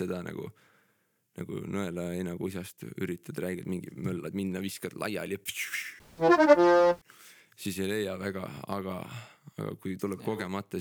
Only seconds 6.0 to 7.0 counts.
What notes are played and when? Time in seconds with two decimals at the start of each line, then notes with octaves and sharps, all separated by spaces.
6.20 E3
6.29 F4
6.38 D#4
6.47 D4
6.55 F3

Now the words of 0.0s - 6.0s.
seda nagu, nagu nõelaheina kuisast üritad, räägid mingi, möllad minna, viskad laiali,